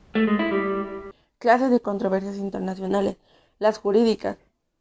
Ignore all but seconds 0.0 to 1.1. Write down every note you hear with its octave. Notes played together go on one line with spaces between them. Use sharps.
A3
G#3
E4
G3